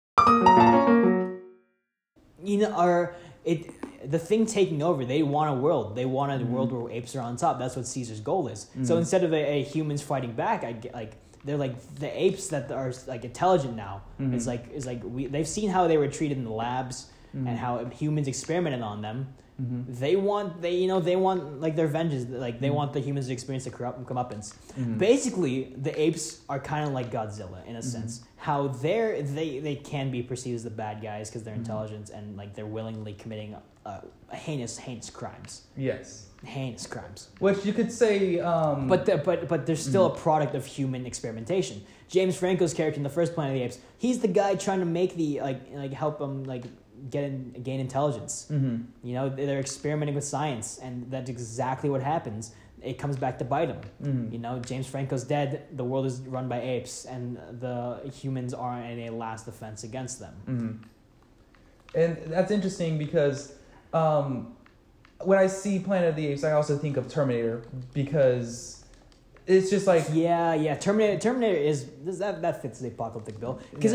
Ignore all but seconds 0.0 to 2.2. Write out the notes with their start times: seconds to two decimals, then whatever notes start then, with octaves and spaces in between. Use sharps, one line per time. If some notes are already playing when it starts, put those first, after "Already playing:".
0.18 D6
0.27 A#3 D#6
0.41 F#3
0.46 A#5
0.57 A#2 A5
0.67 A#5
0.73 C#4
0.87 A#3
1.03 F#3